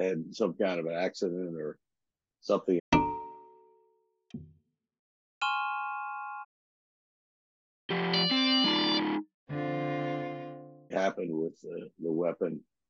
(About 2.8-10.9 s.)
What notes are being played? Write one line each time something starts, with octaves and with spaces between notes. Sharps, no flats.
D4 F#4 A4 A#5
G#5 C6 C#6 F6 D#7 E7
F3 G4
D5
C4
G#3 D#4 F4
D3 C4 F4